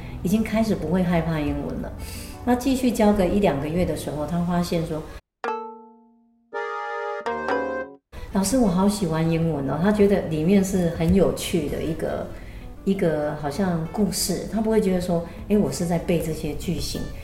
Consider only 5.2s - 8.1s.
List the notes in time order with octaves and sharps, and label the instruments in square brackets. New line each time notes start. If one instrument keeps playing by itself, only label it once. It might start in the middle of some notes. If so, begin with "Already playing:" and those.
[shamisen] A#3 A4
[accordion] G#4 A#4 D5
[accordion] D#2 C5 [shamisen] A#3
[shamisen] C#3 F#3 B4